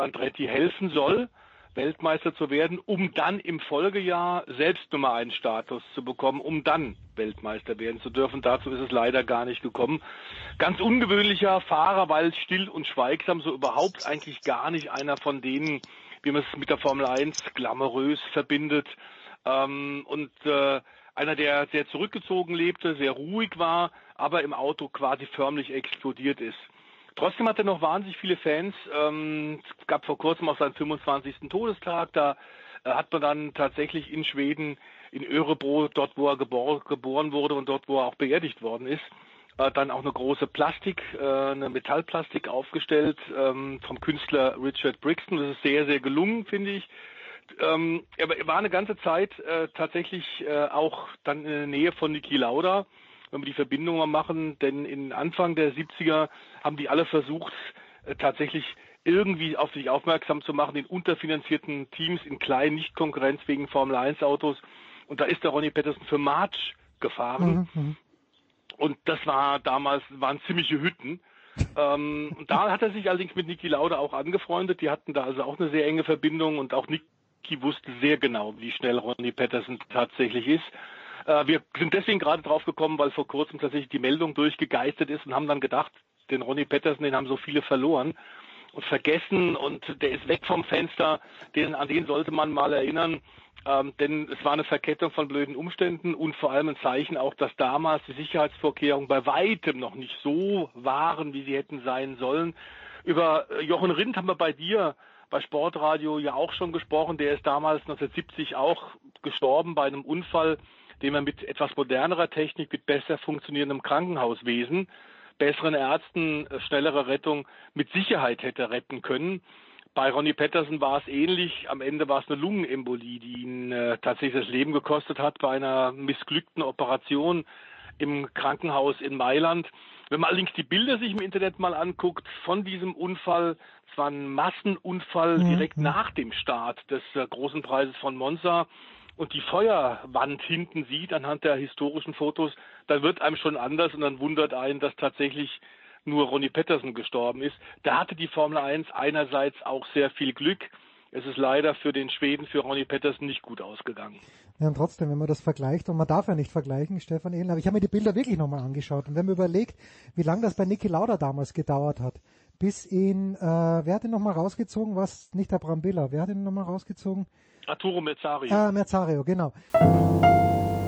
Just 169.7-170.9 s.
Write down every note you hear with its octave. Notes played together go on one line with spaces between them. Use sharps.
E5
G1 F2 E3 F5
F5